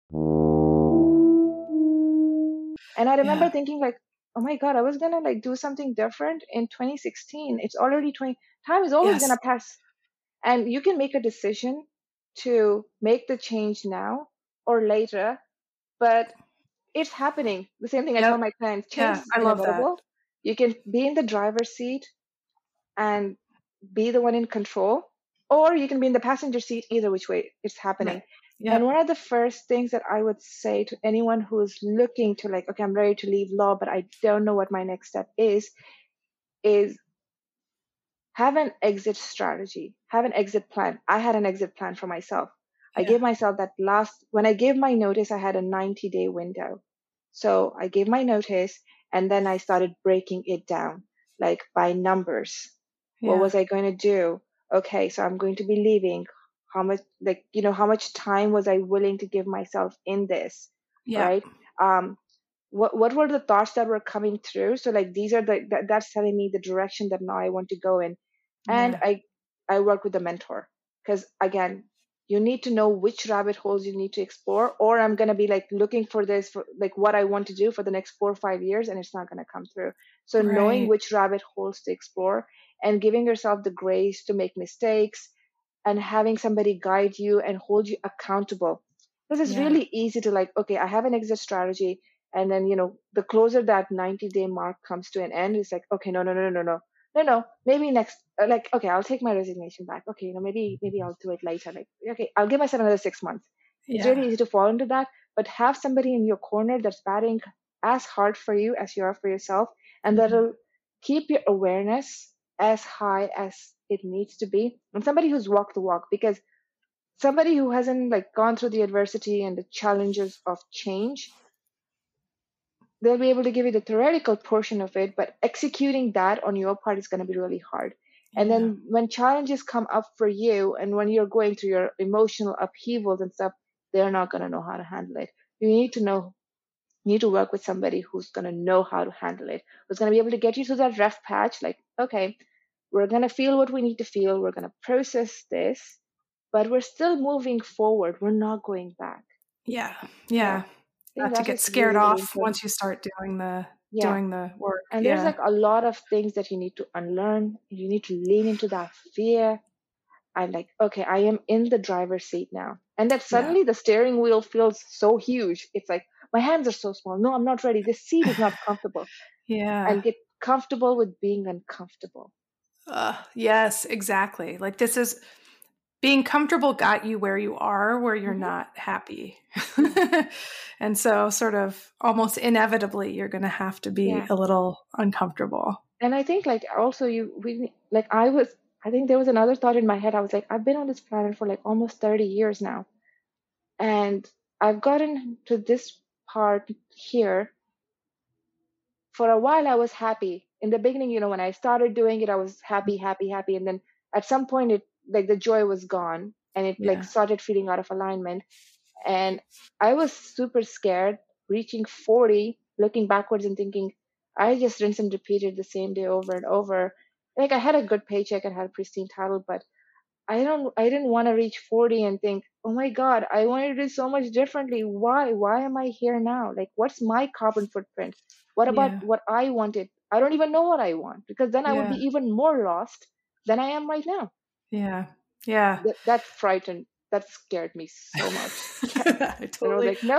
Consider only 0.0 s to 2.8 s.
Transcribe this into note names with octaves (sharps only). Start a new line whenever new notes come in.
D#2
E4
D#4